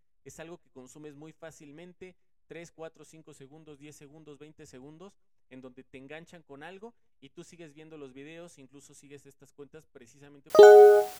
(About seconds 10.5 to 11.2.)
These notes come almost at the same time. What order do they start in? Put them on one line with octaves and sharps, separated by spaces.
D#5 G#4 F#5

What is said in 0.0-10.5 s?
Es algo que consumes muy fácilmente, 3, 4, 5 segundos, 10 segundos, 20 segundos, en donde te enganchan con algo y tú sigues viendo los videos, incluso sigues estas cuentas precisamente